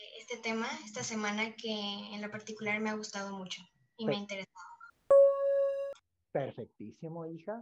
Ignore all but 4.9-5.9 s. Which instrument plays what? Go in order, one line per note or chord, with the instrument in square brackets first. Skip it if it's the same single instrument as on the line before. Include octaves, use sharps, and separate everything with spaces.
[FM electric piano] C#5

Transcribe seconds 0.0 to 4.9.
este tema esta semana que en lo particular me ha gustado mucho y me ha interesado.